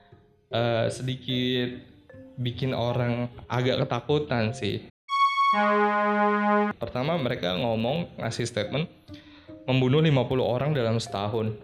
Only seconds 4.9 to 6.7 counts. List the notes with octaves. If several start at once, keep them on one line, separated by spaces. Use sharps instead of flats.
C#6
G#3